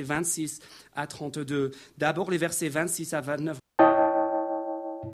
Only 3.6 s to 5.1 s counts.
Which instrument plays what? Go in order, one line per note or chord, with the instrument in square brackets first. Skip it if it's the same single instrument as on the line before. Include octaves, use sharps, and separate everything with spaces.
[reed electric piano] E4 C#5 D#5 G5 A5